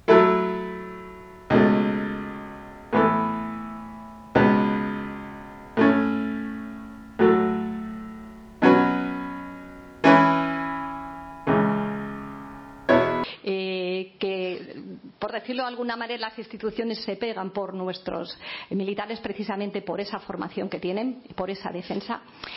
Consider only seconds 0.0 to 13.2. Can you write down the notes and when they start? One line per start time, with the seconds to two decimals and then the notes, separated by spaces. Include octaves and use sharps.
0.08 F#3 A3 E4 A4
1.50 C#2 B2 A3
2.93 A2 E3 B3 E4 A4
4.35 C#2 B2 B3
5.77 A2 A3 C#4
7.19 A2 F#3 A3 F#4 A4
8.62 B2 F#3 C#4 F#4 B4
10.04 E3 C#4 E4 B4
11.47 C#2 C#3 E3
12.89 E2 B2 B3 E4 C#5